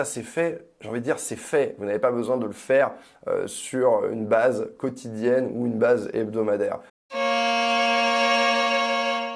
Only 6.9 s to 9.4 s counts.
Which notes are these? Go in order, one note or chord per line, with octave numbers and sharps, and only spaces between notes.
A#3 C#5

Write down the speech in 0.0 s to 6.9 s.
c'est fait, j'ai envie de dire c'est fait. Vous n'avez pas besoin de le faire euh, sur une base quotidienne ou une base hebdomadaire.